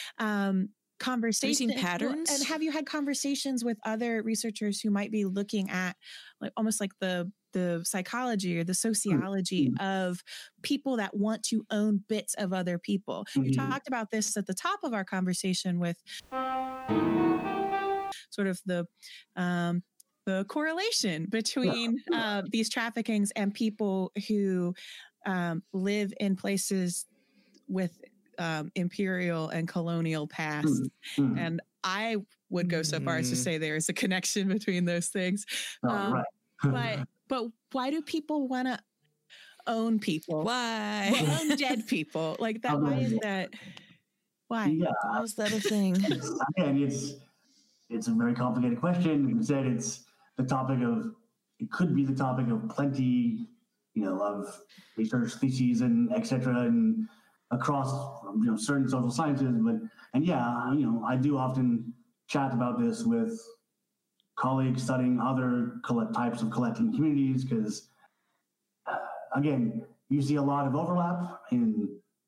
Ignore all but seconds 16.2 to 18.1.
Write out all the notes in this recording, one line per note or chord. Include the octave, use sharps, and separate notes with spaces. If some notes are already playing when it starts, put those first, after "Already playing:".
C4
E2 D#3 F#3 A3 D#4 E4
F#4
G4
G4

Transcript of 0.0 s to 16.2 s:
um conversations patterns? and have you had conversations with other researchers who might be looking at like almost like the the psychology or the sociology of people that want to own bits of other people? You Mhm. talked about this at the top of our conversation with